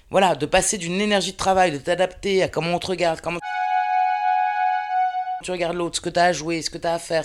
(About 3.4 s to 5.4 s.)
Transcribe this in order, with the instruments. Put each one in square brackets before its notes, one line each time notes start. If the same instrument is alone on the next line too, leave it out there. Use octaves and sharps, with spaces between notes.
[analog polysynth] F#5 [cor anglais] G#5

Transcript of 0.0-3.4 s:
voilà, de passer d'une énergie de travail, de t'adapter à comment on te regarde, comment